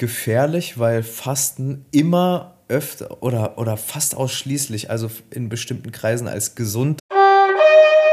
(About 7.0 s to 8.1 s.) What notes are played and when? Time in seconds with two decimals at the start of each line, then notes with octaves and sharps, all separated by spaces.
7.13 G4
7.58 D#5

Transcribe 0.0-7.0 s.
gefährlich, weil Fasten immer öfter oder, oder fast ausschließlich, also in bestimmten Kreisen als gesund